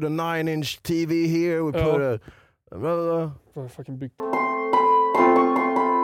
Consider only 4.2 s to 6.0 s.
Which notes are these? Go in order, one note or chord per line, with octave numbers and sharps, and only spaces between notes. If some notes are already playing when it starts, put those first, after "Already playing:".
Already playing: A3 C4
C6
B5
A3 C4 F4 C6
C#6
C6
B5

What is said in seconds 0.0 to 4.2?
a nine inch TV here, we Ja. put a... Jag har fucking byggt